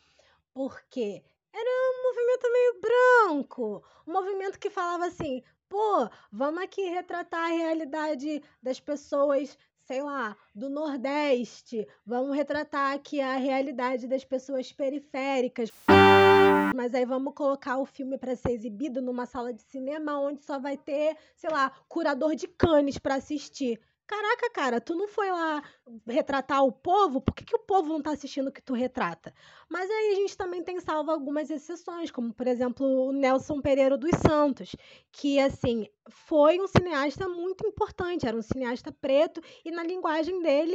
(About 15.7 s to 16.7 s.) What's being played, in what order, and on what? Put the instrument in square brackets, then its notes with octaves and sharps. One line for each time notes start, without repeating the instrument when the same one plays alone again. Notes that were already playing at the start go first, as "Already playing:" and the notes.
[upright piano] G2 [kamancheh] G4